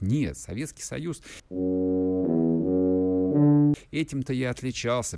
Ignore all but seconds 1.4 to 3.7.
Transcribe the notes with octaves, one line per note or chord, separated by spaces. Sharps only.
F#2
E2
F#2
D3